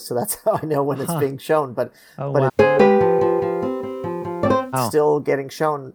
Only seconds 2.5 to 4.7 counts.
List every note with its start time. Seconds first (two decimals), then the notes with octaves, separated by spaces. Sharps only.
2.59 D3 G#4 C5
2.79 G#3 G4 B4
3.01 F3
3.21 F3
3.42 F3
3.62 C4
3.83 C4
4.04 F3
4.25 F3
4.43 C4 D5
4.50 C5